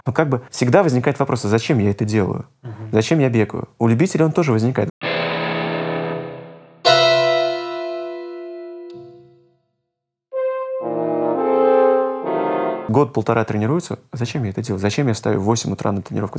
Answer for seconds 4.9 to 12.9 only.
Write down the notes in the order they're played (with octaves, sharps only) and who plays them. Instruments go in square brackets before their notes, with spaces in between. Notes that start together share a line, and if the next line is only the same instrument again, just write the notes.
[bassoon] E2 [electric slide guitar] C3 E3 C5
[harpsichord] F4 B4 E5 A#5 B5
[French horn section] C5
A#2 E3 D#4
C4 G#4 A4
C3 D#3 E3 F#3 A3 F4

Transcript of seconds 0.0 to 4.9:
Но как бы всегда возникает вопрос, а зачем я это делаю? Зачем я бегаю? У любителей он тоже возникает.